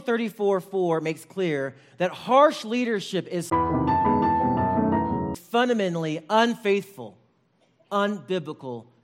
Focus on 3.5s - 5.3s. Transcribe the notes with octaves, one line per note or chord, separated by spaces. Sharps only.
E2 B5
C3 D#3
F#2 A5
D#3 G#3 B3 B5
E2 A5
B2 G3 C4
F#2 A5
D#3 F#3 A3 C#4
E2 A#5
C#3 F#3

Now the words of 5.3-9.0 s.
fundamentally unfaithful, unbiblical